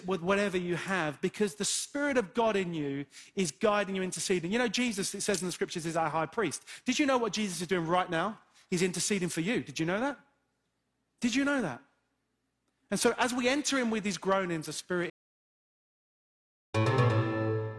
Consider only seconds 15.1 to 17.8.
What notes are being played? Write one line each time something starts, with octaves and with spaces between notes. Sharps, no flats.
A2
C3
B2
A2